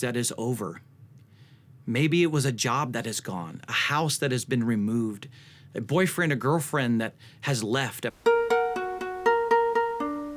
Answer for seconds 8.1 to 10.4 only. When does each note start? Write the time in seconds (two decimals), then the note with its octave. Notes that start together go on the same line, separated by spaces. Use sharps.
8.26 A#4
8.50 A#4 F#5
8.76 F#4
9.01 F#4
9.26 A#4
9.51 A#4
9.75 A#4
10.00 D4